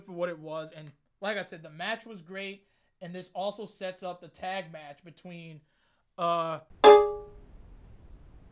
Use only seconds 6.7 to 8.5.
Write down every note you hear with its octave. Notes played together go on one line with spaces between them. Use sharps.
G#4 D5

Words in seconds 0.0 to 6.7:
for what it was, and like I said, the match was great, and this also sets up the tag match between uh